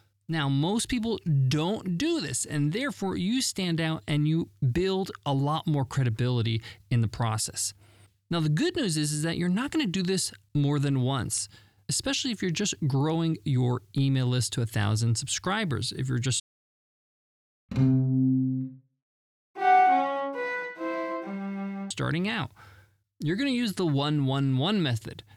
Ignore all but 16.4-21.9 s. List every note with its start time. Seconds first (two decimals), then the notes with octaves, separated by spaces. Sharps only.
17.71 C3 C4
19.57 G4 F#5
19.89 C#4
20.35 B4
20.77 E4 C5
21.24 G3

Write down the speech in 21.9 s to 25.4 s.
starting out. You're going to use the 111 method.